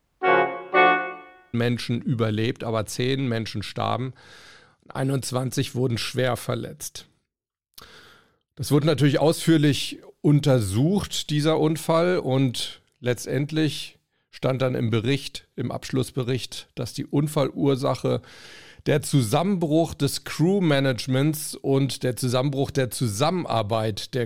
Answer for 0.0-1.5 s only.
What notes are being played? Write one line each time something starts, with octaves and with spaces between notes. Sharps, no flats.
C#3 F3 A#3 C#4 F#4
F3 A3 D4 F#4